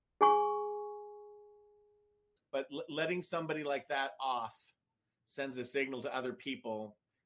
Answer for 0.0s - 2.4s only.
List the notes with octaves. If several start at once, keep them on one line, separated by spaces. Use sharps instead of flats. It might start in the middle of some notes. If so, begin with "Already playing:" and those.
G#4 G#5 C#6